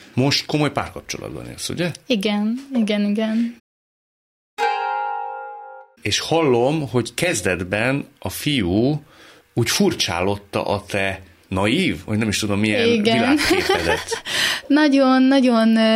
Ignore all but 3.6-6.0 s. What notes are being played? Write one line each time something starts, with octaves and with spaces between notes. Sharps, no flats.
G#4 A#4 C5 G5